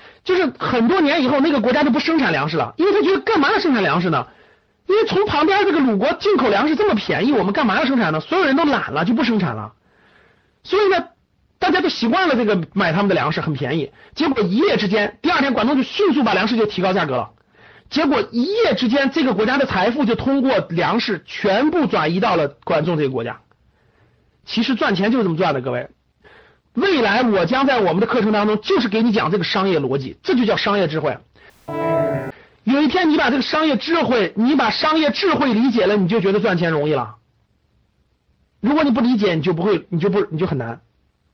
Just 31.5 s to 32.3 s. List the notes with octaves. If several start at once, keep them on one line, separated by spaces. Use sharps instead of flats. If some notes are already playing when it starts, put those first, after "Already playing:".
D3 E4
E3
D#3
D3
C#3
C3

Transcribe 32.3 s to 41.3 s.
有一天你把这个商业智慧，你把商业智慧理解了，你就觉得赚钱容易了。如果你不理解，你就不会，你就不，你就很难。